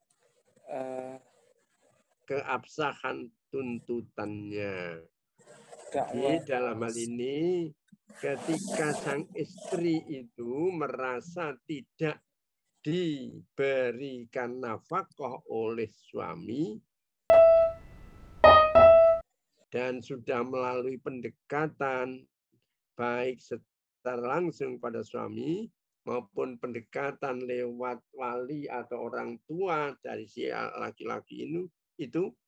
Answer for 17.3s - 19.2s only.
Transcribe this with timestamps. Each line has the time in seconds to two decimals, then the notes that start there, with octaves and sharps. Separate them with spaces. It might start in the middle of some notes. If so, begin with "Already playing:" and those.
Already playing: E5
18.44 D#5
18.75 E5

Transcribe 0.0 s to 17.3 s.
eh, keabsahan tuntutannya. Jadi dalam hal ini ketika sang istri itu merasa tidak diberikan nafkah oleh suami